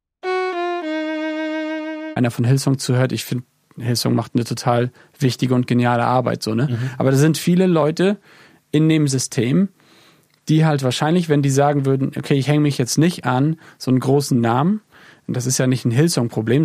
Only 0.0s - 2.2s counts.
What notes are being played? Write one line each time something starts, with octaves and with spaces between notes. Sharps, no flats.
F#4
F4
D#4